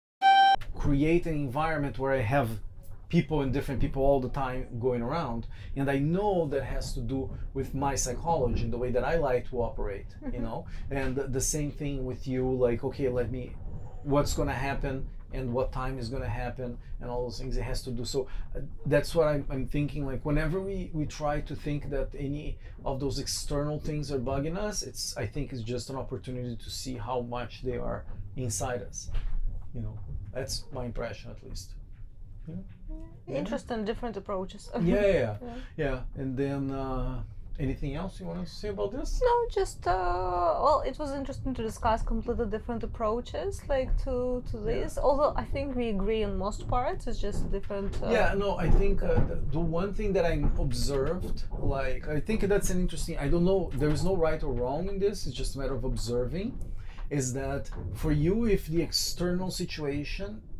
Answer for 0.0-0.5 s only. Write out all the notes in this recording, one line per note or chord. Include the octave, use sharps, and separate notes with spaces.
G5